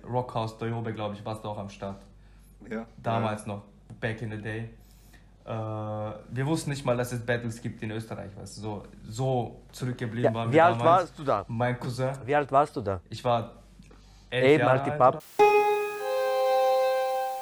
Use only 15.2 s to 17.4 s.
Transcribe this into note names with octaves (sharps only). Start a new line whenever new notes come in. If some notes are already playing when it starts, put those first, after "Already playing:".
G#4
C5 G5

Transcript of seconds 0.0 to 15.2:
Rockhouse Doyobe, glaube ich, warst du auch am Start. Ja. Damals noch, back in the day. Äh, wir wussten nicht mal, dass es Battles gibt in Österreich. Weißt du, so, so zurückgeblieben Ja, waren wie wir alt damals. warst du da? Mein Cousin. Wie alt warst du da? Ich war elf Eben Jahre halt die alt Pappen.